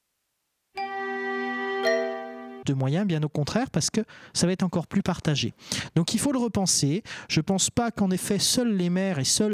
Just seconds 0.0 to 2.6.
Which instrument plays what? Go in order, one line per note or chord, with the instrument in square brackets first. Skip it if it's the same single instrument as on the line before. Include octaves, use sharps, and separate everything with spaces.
[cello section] B3 G4 [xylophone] G5
[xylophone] A#4 E5 A#6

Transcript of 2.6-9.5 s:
de moyens, bien au contraire, parce que ça va être encore plus partagé. Donc il faut le repenser. Je ne pense pas qu'en effet, seuls les maires et seuls